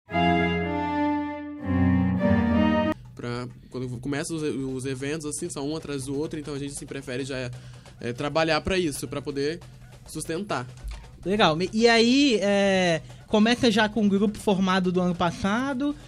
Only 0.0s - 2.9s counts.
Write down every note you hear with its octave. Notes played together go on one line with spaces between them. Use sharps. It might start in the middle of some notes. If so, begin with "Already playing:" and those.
F2 E4 G#4 F5
D4
F#2 B2 C4 C#4
E2 G2 G3 A#3 B3 D5
G3 D#4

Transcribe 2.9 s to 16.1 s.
Pra, quando começa os, os eventos, assim, são um atrás do outro, então a gente assim, prefere já é, trabalhar pra isso, pra poder sustentar. Legal. E aí, é, começa já com o grupo formado do ano passado?